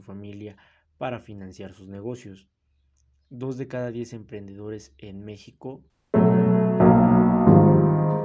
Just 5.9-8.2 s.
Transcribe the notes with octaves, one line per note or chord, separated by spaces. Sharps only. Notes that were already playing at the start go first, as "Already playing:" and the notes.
B2 F#3 A3
B1 B2 F#3 A#3
G#2 D#3 G3 C4 F4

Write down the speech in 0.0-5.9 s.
familia para financiar sus negocios. Dos de cada diez emprendedores en México